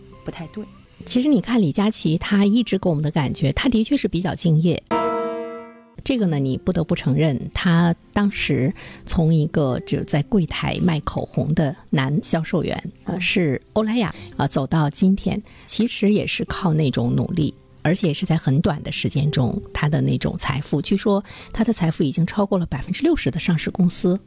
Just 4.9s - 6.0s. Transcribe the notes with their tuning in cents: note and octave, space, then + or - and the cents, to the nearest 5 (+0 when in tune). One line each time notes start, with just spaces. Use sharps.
A#3 +0 E4 +0 A#5 +0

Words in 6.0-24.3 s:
这个呢，你不得不承认，他当时从一个就在柜台卖口红的男销售员，呃，是欧莱雅啊，走到今天，其实也是靠那种努力，而且是在很短的时间中，他的那种财富，据说他的财富已经超过了百分之六十的上市公司。